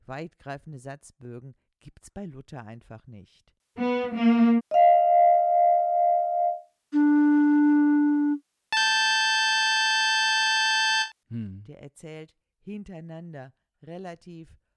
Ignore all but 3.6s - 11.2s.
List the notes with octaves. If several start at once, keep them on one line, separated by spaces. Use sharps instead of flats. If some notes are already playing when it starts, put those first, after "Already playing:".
B3
A#3
D#5 F5
D4
A5 G6